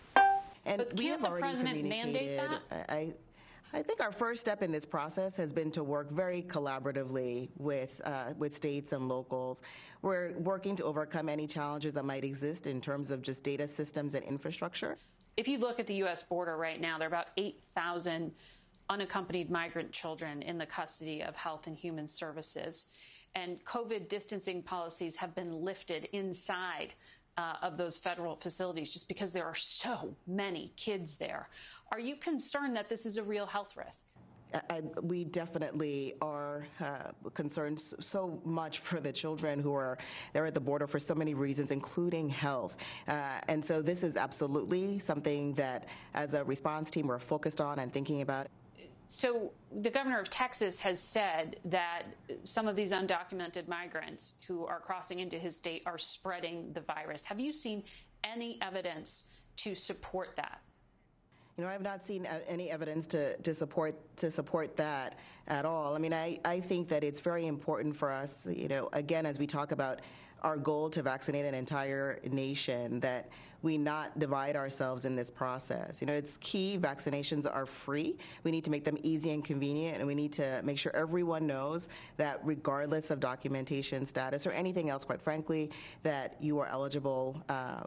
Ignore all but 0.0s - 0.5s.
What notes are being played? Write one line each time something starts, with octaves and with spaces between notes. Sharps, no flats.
G4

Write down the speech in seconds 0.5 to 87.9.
And but we have already communicated. I, I think our first step in this process has been to work very collaboratively with uh, with states and locals. We're working to overcome any challenges that might exist in terms of just data systems and infrastructure. If you look at the U.S. border right now, there are about 8,000 unaccompanied migrant children in the custody of Health and Human Services. And COVID distancing policies have been lifted inside uh, of those federal facilities just because there are so many kids there. Are you concerned that this is a real health risk? I, we definitely are uh, concerned so much for the children who are there at the border for so many reasons, including health. Uh, and so this is absolutely something that, as a response team, we're focused on and thinking about. So, the governor of Texas has said that some of these undocumented migrants who are crossing into his state are spreading the virus. Have you seen any evidence to support that? You know, I have not seen uh, any evidence to, to support to support that at all. I mean, I, I think that it's very important for us, you know, again, as we talk about our goal to vaccinate an entire nation, that we not divide ourselves in this process. You know, it's key. Vaccinations are free. We need to make them easy and convenient, and we need to make sure everyone knows that regardless of documentation status or anything else, quite frankly, that you are eligible uh,